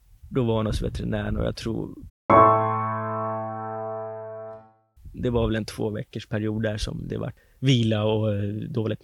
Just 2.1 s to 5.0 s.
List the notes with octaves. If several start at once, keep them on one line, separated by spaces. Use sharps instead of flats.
A2 A3 E4 A4 C6 C#6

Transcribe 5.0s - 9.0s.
det var väl en två veckors period där som det var vila och eh, dåligt